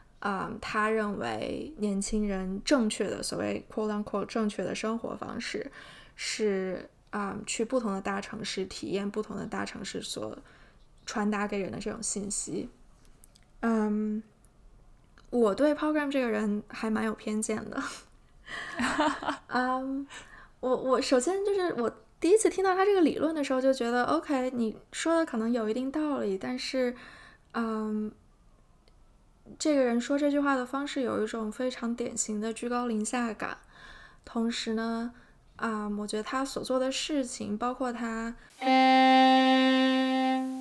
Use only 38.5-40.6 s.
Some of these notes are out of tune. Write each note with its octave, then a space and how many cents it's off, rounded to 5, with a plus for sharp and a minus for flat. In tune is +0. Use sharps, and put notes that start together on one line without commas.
C4 +0 G5 +0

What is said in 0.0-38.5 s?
嗯，他认为年轻人正确的所谓 quote unquote 正确的生活方式 是，嗯，去不同的大城市体验不同的大城市所传达给人的这种信息。嗯，我对 Program 这个人还蛮有偏见的。哈 哈嗯，我我首先就是我 第一次听到他这个理论的时候，就觉得 OK，你说的可能有一定道理，但是，嗯，这个人说这句话的方式有一种非常典型的居高临下感，同时呢，啊、我觉得他所做的事情，包括他